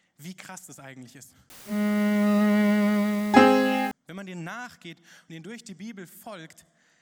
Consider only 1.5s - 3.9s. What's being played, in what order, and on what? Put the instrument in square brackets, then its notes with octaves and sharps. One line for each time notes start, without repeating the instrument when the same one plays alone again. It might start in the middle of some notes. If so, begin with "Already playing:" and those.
[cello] G#3
[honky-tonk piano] C4 G#4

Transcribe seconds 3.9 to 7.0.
Wenn man den nachgeht und den durch die Bibel folgt,